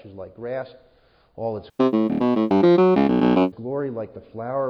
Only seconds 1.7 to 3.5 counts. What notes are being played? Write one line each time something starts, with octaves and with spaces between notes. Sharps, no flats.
C3
A2
D#1
B2
A2
G2
F3
F#3
C#2
B1
B1
F#2